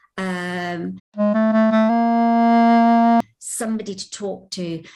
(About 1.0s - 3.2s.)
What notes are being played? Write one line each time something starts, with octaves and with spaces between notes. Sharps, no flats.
G#3
A3
A3
A3
A#3